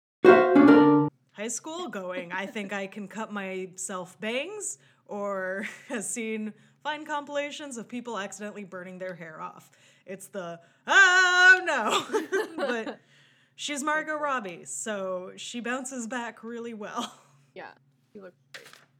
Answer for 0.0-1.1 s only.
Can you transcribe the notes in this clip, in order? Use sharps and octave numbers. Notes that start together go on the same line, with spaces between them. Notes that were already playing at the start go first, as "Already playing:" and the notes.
F#4 C5 E5 F5
C#4 D4
D3 D4 A#4 D5